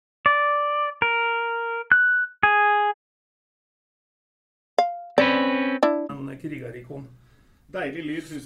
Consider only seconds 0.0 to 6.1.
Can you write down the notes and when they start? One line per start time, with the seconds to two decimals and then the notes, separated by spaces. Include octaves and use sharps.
0.26 D5
1.02 A#4
1.92 F#6
2.43 G#4
4.78 F5
5.18 C4 C#4 B4 D5
5.83 D4 E4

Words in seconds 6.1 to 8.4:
en krigerikon. Deilig lyd syns